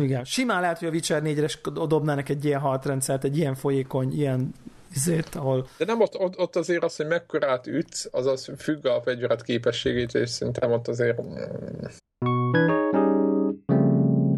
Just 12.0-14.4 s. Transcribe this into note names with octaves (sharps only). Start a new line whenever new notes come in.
B2 C#6
E3 D4 B4 G#6
D#4 G#4 C#5
G3 C#4 D#4 G4 G#4
C#3 F3 G3 A3 C4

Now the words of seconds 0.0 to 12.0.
igen. Simán lehet, hogy a Witcher 4-re dobnának egy ilyen hartrendszert, egy ilyen folyékony, ilyen izét, ahol... De nem ott, ott, ott azért az, hogy mekkorát ütsz, az az függ a fegyveret képességét, és szerintem ott azért mm,